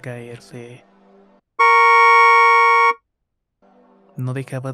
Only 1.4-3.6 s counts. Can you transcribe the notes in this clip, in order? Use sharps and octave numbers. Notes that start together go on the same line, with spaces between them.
A#4 C#6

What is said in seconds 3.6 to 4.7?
No dejaba